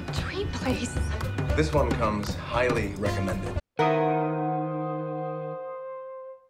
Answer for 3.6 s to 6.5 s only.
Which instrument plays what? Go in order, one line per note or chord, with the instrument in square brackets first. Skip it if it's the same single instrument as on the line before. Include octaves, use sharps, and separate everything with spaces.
[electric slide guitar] D#3 [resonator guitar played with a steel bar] B3 E4 A#4 [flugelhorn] C5 [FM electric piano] F#5 D#6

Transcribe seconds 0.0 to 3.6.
dream place. This one comes highly recommended.